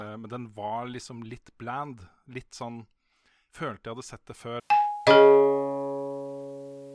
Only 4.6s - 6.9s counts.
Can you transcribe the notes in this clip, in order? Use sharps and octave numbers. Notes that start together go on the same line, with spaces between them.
G#5
C#3 G#4 D#5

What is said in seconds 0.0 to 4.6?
Uh, men den var liksom litt bland. Litt sånn Følte jeg hadde sett det før.